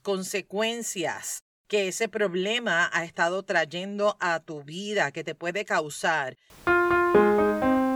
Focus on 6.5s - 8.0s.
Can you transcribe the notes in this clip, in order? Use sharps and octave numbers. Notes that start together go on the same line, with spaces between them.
F4
F4
G#3
D#4
C4